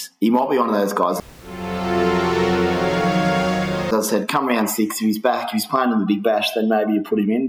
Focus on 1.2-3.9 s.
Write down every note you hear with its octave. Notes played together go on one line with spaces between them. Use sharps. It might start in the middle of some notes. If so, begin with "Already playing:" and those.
F2 C3 F#3 F4 A4
F#4 A#4
F2 D#3 F#3 C#5 F5
C#5 F5
A#2 F3 C5 D#5